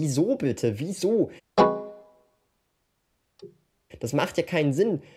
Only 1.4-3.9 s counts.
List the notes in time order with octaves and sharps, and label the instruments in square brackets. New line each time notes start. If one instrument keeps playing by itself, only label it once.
[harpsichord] G#3 C4 F#4 B4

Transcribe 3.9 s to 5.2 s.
Das macht ja keinen Sinn.